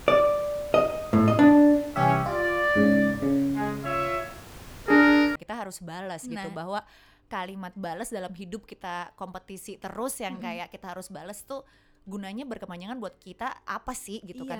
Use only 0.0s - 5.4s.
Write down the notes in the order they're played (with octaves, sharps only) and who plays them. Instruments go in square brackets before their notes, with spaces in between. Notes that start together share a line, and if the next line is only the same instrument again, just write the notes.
[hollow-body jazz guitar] D5
D#5
A2
D#5
D4
[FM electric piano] C2 G4 E5 [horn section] E3 C#4
[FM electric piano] F4 [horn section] D5
[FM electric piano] G#2 C#3
C#3
[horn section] G#3
F4 C#5 E5
[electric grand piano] D4 G#4 [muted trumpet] A#4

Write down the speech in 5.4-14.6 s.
Kita harus balas gitu Nah. bahwa kalimat balas dalam hidup kita kompetisi terus yang Mm-mm. kayak kita harus balas tuh gunanya berkepanjangan buat kita apa sih gitu kan.